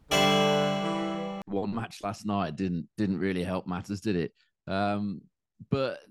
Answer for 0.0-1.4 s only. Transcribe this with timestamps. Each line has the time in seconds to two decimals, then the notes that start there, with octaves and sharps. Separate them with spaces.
0.10 D3 G3 E4 C5
0.82 E3